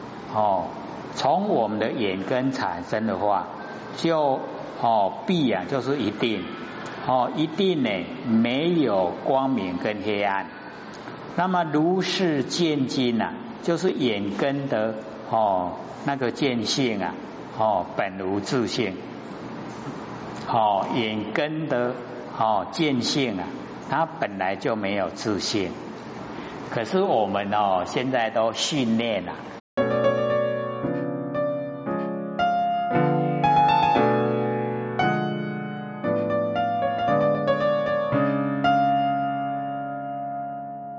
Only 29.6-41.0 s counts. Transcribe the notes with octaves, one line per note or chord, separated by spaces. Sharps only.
B2 A3 C#4 C#5
D5
C#5
D5
D5
C#3 F3 B3 D4
D5
F3 G#3 C#4
F5
D3 F3 B3
G#5
G#5
A5
G#5
B2 A3 D4 G#5
D3 F3 G#3 F#5
A2 F3 B3 D4 D5
D5
F5
C#5
F5
D3 G#3 B3 D4 D5
D5
D5
C#5
D5
D5
C#3 G#3 D4
F5